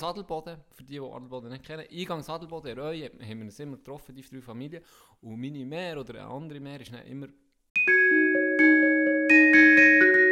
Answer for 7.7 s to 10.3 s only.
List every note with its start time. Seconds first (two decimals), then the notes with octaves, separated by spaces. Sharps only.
7.76 D#7
7.87 F#4 G#6 C#7
8.11 D#4
8.35 C#5
8.59 D#4 G#6 C#7
8.83 C#5
9.06 C#5
9.30 D#4 A#6 D#7
9.53 D#4 G#6 C#7
9.77 C#5 A#6 D#7
10.01 F#4 F#6 A#6
10.14 A#6